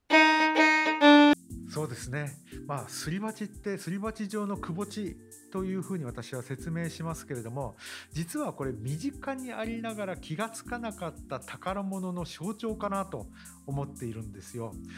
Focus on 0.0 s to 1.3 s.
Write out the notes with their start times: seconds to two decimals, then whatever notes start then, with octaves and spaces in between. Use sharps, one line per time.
0.11 D#4
0.56 D#4
1.01 D4